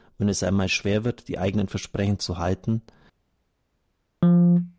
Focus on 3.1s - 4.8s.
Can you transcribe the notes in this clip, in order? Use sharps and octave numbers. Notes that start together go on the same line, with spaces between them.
F3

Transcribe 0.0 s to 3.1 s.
wenn es einmal schwer wird, die eigenen Versprechen zu halten,